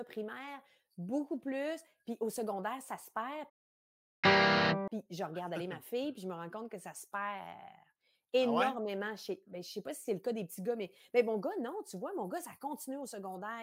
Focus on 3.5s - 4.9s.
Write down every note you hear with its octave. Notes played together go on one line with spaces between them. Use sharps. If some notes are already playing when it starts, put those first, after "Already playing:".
E3 G3 A#3 G4